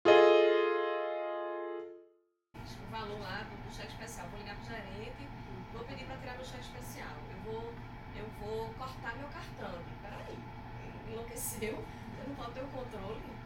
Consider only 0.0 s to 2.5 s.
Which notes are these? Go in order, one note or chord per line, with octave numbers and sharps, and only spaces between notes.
F4 G#4 A4 D#5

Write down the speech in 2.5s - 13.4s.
diz? o valor lá do, do cheque especial. Vou ligar pro gerente, vou pedir para tirar meu cheque especial. Eu vou, eu vou cortar meu cartão. Peraí, enlouqueceu, eu não posso ter o controle,